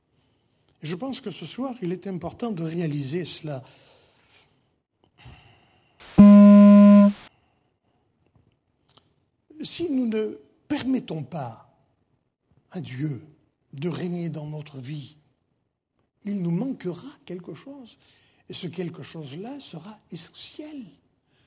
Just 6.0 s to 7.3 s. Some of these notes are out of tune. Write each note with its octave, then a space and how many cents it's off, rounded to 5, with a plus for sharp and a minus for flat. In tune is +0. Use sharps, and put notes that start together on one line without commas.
G#3 -30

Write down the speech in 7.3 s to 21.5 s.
Si nous ne permettons pas à Dieu de régner dans notre vie, il nous manquera quelque chose. Et ce quelque chose-là sera essentiel.